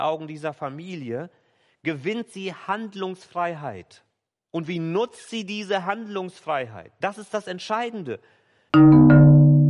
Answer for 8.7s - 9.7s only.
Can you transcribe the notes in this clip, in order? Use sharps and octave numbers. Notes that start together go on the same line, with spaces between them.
D3 D#4
B3
D3